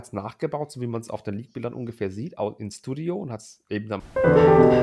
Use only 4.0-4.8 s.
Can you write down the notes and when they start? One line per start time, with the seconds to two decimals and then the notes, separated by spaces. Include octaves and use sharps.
4.16 C5
4.24 E2 D3 B4
4.36 A4
4.47 G4
4.58 B2